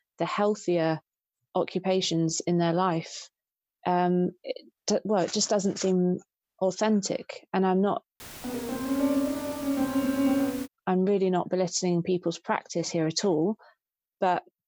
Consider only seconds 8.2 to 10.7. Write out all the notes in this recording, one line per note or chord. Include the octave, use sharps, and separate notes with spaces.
B3
A#3
C4
C#4
C#4
D4
D4
D#4
D4
D4
C#4
C4
C#4
C4
C#4
C4
B3